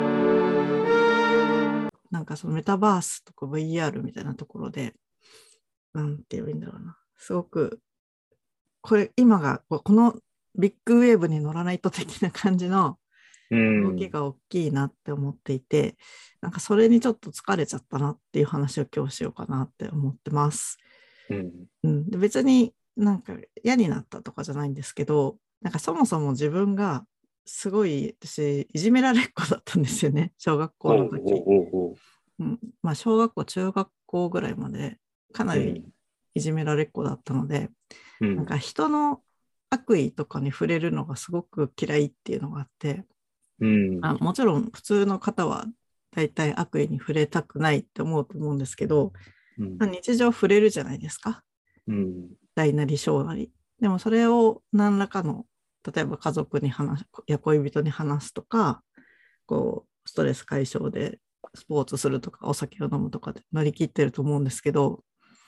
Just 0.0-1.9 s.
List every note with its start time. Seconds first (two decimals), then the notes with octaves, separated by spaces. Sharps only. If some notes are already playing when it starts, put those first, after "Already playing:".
Already playing: D3 F#3 A#3 D4
0.22 A4
0.87 D#3 A3 D4 A#4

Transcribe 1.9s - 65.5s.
なんかそのメタバースとか VR みたいなところで、なんて言えばいいんだろうな。すごく、これ、今が、このビッグウェーブに乗らないと的な感じのうん。動きが大きいなって思っていて、なんかそれにちょっと疲れちゃったなっていう話を今日しようかなって思ってます。うんうん、で別になんか嫌になったとかじゃないんですけど、なんかそもそも自分がすごい私いじめられっ子だったんですよね、 小学校の時。おうん、まあ小学校、中学校ぐらいまでかなりいじめられっ子だったので、うん。なんか人の悪意とかに触れるのがすごく嫌いっていうのがあって、うん。あもちろん普通の方は大体悪意に触れたくないって思うと思うんですけど、うん。まあ日常触れるじゃないですか。うん。大なり小なり。でもそれを何らかの、例えば家族に話す、や恋人に話すとか、こう、ストレス解消でスポーツするとか、お酒を飲むとかで乗り切ってると思うんですけど、